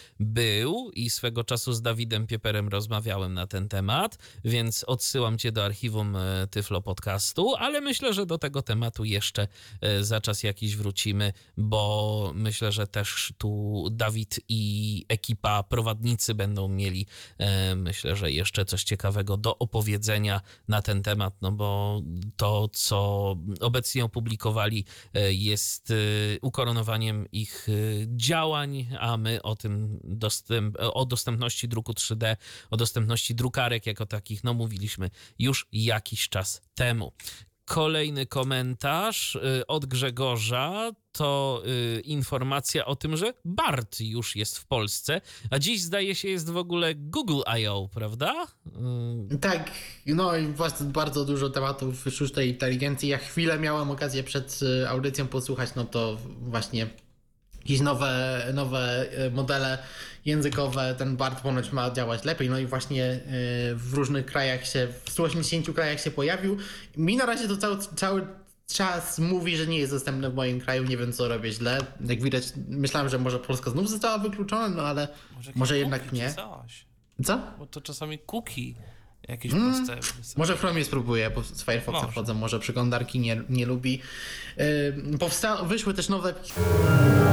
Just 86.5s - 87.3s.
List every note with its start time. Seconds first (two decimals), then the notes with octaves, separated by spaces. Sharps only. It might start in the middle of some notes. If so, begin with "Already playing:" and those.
86.56 F2 G#2
86.71 E3 B3 D#4
86.83 A#1 C3 F6
87.01 G2 E3 G#3 A#3
87.14 C5 D5 E5 F5 G5 G#5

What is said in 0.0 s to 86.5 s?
był i swego czasu z Dawidem Pieperem rozmawiałem na ten temat, więc odsyłam cię do archiwum e, Tyflo Podcastu, ale myślę, że do tego tematu jeszcze e, za czas jakiś wrócimy, bo myślę, że też tu Dawid i ekipa prowadnicy będą mieli, e, myślę, że jeszcze coś ciekawego do opowiedzenia na ten temat, no bo to, co obecnie opublikowali, jest ukoronowaniem ich działań, a my o tym dostęp, o dostępności druku 3D, o dostępności drukarek jako takich, no mówiliśmy już jakiś czas temu. Kolejny komentarz y, od Grzegorza to y, informacja o tym, że BART już jest w Polsce, a dziś zdaje się jest w ogóle Google I.O., prawda? Y... Tak, no i właśnie bardzo dużo tematów sztucznej inteligencji. Ja chwilę miałem okazję przed audycją posłuchać, no to właśnie jakieś nowe, nowe e, modele językowe, ten BART ponoć ma działać lepiej. No i właśnie e, w różnych krajach się, w 180 krajach się pojawił. Mi na razie to cały, cały czas mówi, że nie jest dostępny w moim kraju, nie wiem co robię źle. Jak widać, myślałem, że może Polska znów została wykluczona, no ale może, może jednak nie. Coś. Co? Bo to czasami cookie jakieś hmm. proste. Może w Chromie spróbuję, bo z Firefoxa może. wchodzę, może przeglądarki nie, nie lubi. Yy, powsta- wyszły też nowe